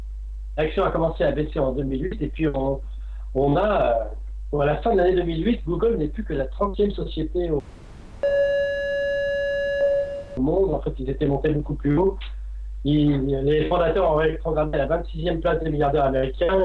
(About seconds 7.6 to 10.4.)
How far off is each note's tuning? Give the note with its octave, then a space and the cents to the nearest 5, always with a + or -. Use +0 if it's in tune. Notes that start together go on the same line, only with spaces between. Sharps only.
C#5 +30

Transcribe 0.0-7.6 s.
L'action a commencé à baisser en 2008 et puis on, on a, euh, bon, à la fin de l'année 2008, Google n'est plus que la 30e société au